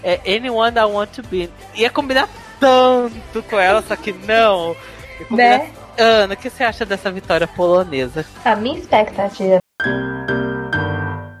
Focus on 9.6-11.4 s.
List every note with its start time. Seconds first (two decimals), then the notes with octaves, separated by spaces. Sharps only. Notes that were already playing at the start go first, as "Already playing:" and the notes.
9.80 G6
9.84 C2 C3 G3 A#3 G#6
10.28 C2 C3 G3 A#3 G6
10.73 G1 G2 D#3 G6